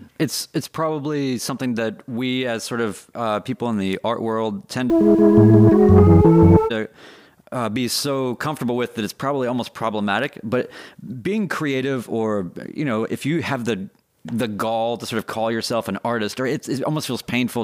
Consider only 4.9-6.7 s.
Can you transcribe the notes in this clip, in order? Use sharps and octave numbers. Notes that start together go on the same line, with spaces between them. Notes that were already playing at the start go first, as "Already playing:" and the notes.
Already playing: E4
G#3
G#3
A2
G#3
G#3 F#4
F#2
G#4
E3
E3 A4
F#2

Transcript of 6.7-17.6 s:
to. Uh, be so comfortable with that it's probably almost problematic but being creative or you know if you have the the gall to sort of call yourself an artist or it's, it almost feels painful